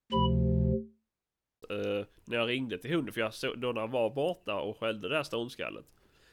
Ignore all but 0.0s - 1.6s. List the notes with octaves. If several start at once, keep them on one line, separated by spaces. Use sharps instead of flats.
D2 C3 F3 B5